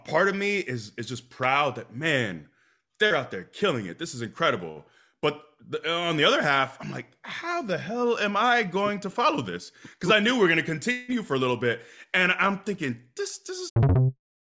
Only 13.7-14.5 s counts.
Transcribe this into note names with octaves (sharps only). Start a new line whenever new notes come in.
A#2
C#3
F#2
C3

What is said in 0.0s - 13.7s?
part of me is is just proud that man, they're out there killing it. This is incredible. But the, on the other half, I'm like, how the hell am I going to follow this? Because I knew we are going to continue for a little bit, and I'm thinking, this this is